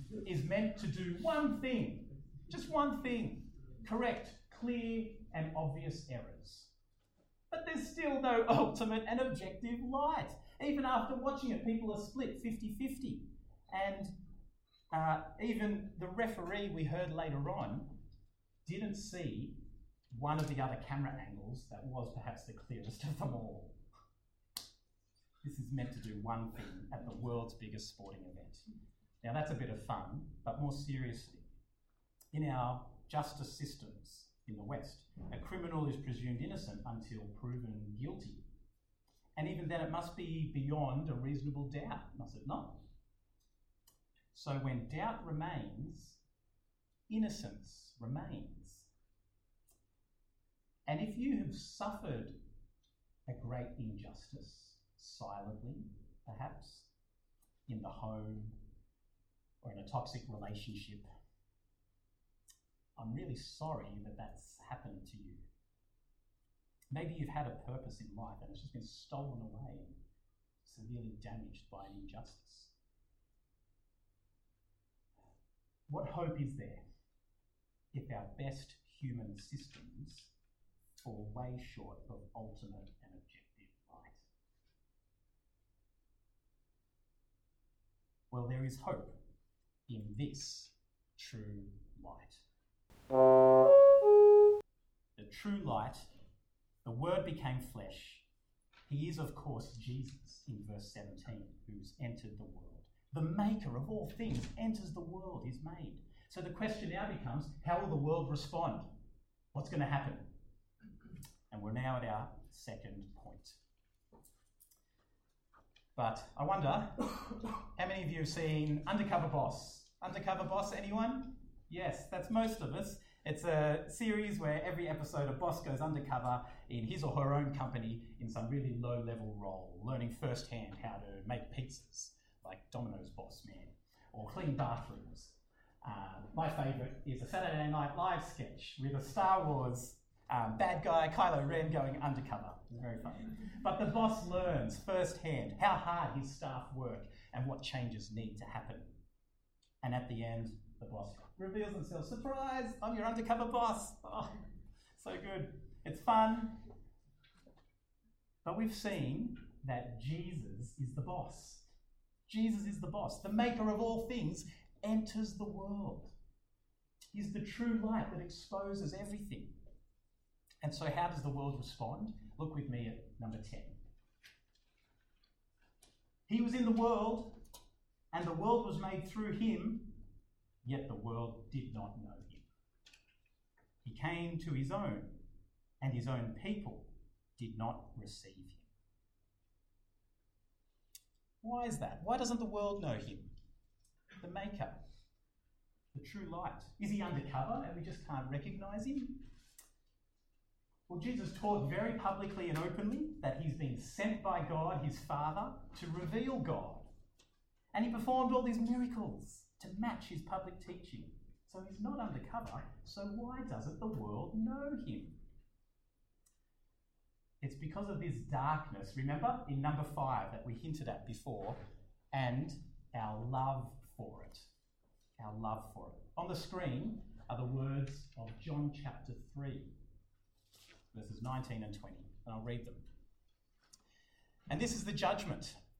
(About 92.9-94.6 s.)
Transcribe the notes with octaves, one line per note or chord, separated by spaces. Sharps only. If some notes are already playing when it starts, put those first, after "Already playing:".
C3
C#5
G#4